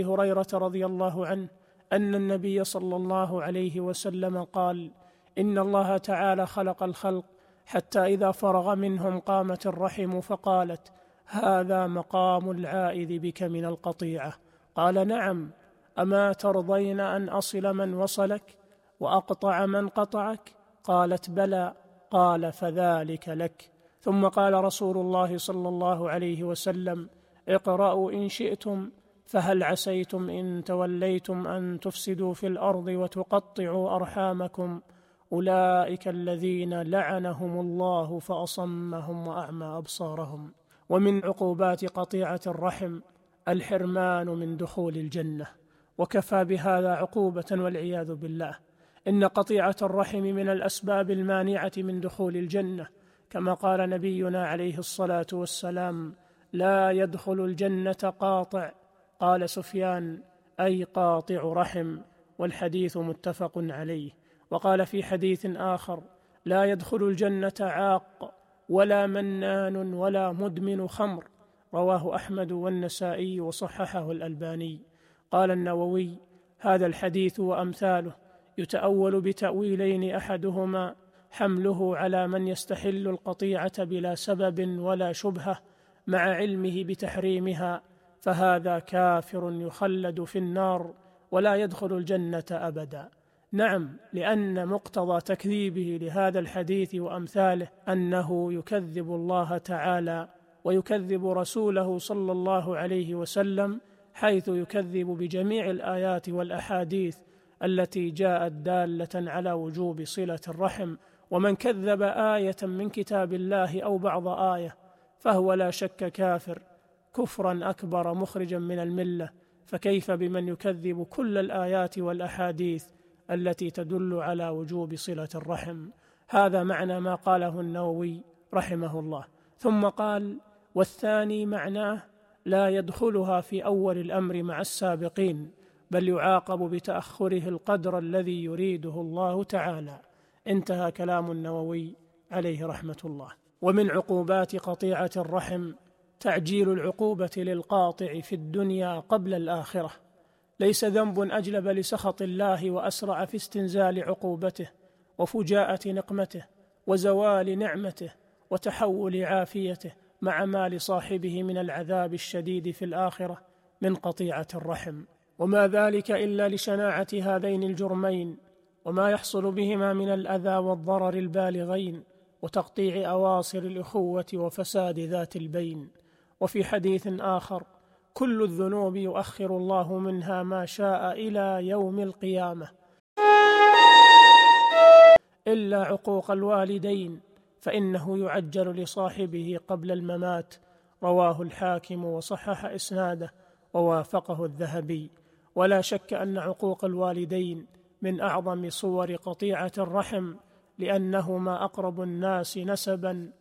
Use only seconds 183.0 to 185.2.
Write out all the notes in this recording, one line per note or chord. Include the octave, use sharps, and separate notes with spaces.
G#4
A#5
E5